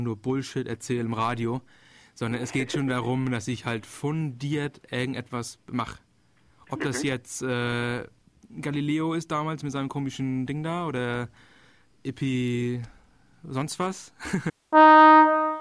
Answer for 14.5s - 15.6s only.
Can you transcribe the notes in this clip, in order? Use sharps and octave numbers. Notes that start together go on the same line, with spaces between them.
D#4